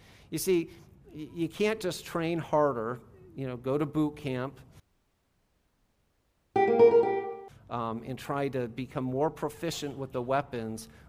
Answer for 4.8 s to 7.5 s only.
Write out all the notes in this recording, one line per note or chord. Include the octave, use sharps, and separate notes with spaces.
G4
A#3
A#4
A#4
G4